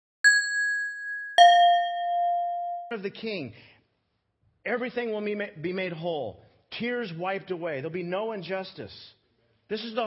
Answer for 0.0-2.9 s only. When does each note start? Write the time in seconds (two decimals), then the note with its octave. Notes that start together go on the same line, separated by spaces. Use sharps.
0.24 G#6
1.38 F5